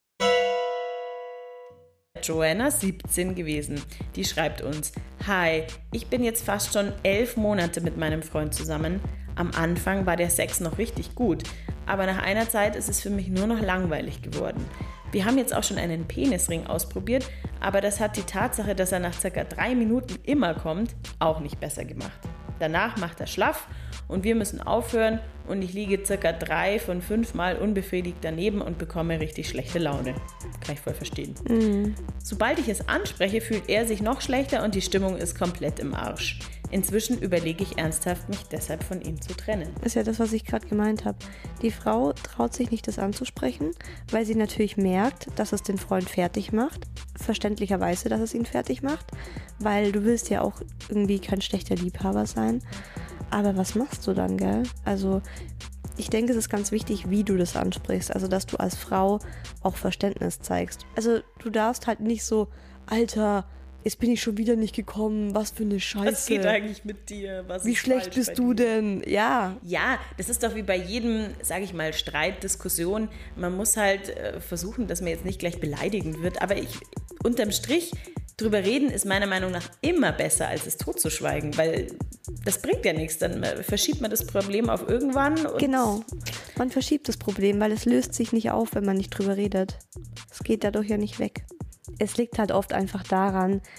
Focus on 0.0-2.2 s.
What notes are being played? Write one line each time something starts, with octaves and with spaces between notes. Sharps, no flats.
B4 C#5 E5 F5 B5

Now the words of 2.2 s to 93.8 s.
Joanna 17 gewesen. Die schreibt uns: Hi, ich bin jetzt fast schon elf Monate mit meinem Freund zusammen. Am Anfang war der Sex noch richtig gut, aber nach einer Zeit ist es für mich nur noch langweilig geworden. Wir haben jetzt auch schon einen Penisring ausprobiert, aber das hat die Tatsache, dass er nach circa drei Minuten immer kommt, auch nicht besser gemacht. Danach macht er schlaff und wir müssen aufhören und ich liege circa drei von fünf Mal unbefriedigt daneben und bekomme richtig schlechte Laune. Kann ich voll verstehen. Mhm. Sobald ich es anspreche, fühlt er sich noch schlechter und die Stimmung ist komplett im Arsch. Inzwischen überlege ich ernsthaft, mich deshalb von ihm zu trennen. Das ist ja das, was ich gerade gemeint habe. Die Frau traut sich nicht, das anzusprechen, weil sie natürlich merkt, dass es den Freund fertig macht. Verständlicherweise, dass es ihn fertig macht, weil du willst ja auch irgendwie kein schlechter Liebhaber sein. Aber was machst du dann, gell? Also ich denke, es ist ganz wichtig, wie du das ansprichst. Also, dass du als Frau auch Verständnis zeigst. Also, du darfst halt nicht so, Alter, jetzt bin ich schon wieder nicht gekommen, was für eine Scheiße. Was geht eigentlich mit dir? Was wie schlecht bist du denn? Ja. Ja, das ist doch wie bei jedem, sage ich mal, Streit, Diskussion. Man muss halt äh, versuchen, dass man jetzt nicht gleich beleidigend wird. Aber ich, unterm Strich, drüber reden ist meiner Meinung nach immer besser, als es totzuschweigen, weil das bringt ja nichts. Dann äh, verschiebt man das Problem auf irgendwann. genau. Man verschiebt das Problem, weil es löst sich nicht auf, wenn man nicht drüber redet. Es geht dadurch ja nicht weg es liegt halt oft einfach daran,